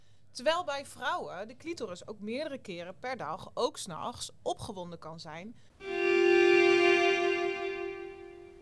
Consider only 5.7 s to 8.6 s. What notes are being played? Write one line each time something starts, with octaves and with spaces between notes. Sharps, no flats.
F4 G4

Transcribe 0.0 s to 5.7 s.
Terwijl bij vrouwen de clitoris ook meerdere keren per dag, ook s'nachts, opgewonden kan zijn.